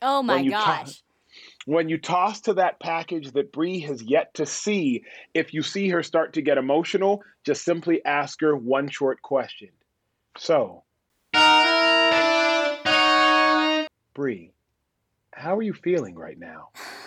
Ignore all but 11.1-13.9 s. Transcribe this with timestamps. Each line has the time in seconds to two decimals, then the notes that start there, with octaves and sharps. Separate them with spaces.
11.34 D#4 A#4 F#5 F6
11.64 E4
12.12 D5 A5
12.86 D#4 C#5 F#5 C#6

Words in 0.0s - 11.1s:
Oh my gosh when you toss to that package that Bri has yet to see, if you see her start to get emotional, just simply ask her one short question. So,